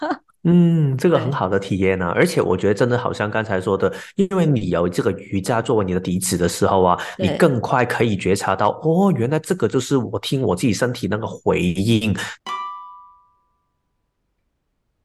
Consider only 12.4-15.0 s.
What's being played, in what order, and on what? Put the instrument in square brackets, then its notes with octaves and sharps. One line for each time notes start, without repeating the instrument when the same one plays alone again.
[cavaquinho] B5 D6